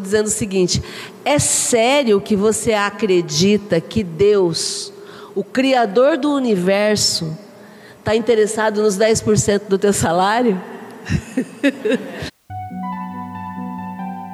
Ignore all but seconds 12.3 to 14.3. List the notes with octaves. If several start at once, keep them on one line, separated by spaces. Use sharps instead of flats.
G2 F#5
F#3 B3
B5
G2 A5
F#3 B3
G2 A5
F#3 B3
G2 A5
F#3 B3 G5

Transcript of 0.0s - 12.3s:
dizendo o seguinte: é sério que você acredita que Deus, o Criador do universo, Está interessado nos 10% do teu salário?